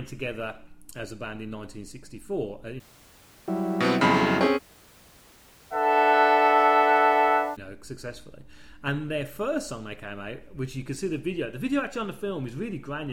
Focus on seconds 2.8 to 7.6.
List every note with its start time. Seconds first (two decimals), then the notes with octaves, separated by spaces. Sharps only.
3.48 F#3 G3 E4
3.80 B2 B3 C4
4.01 B1 F2 C#3 B5
4.41 C4 C#4 G#4
5.73 D4 A4 B4 E5 F#5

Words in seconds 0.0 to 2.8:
together as a band in 1964, uh, you